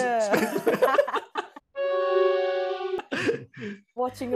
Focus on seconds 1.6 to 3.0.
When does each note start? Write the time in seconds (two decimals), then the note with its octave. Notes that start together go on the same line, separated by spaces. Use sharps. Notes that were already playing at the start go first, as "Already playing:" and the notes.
1.76 F#4 G4 C#5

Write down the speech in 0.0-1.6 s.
Yeah. space-